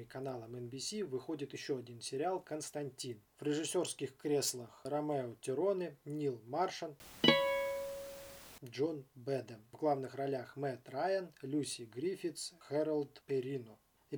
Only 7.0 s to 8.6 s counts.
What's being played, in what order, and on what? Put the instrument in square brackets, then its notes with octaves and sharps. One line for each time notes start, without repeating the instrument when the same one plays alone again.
[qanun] C#5 B5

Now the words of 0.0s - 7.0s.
каналом NBC, выходит еще один сериал «Константин». В режиссерских креслах Ромео Тироне, Нил Маршан,